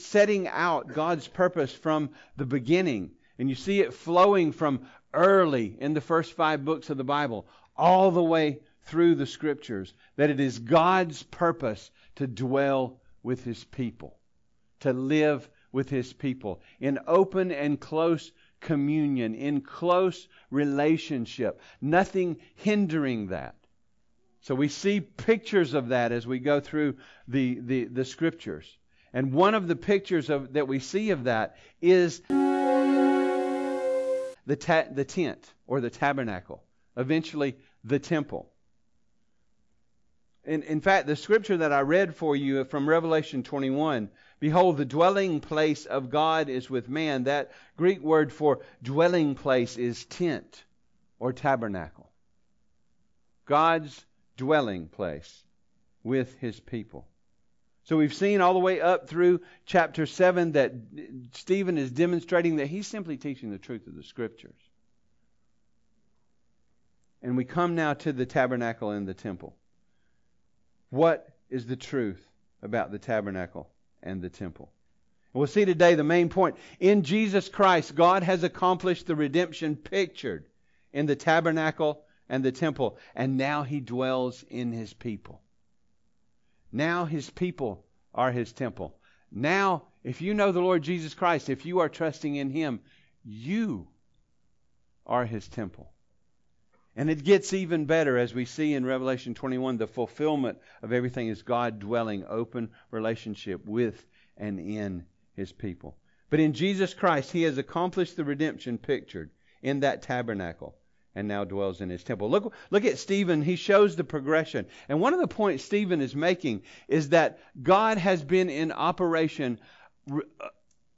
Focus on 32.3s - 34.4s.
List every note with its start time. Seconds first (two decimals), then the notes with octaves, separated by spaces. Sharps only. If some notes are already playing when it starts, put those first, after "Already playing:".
Already playing: C#4 F#4
32.63 C5
33.13 C5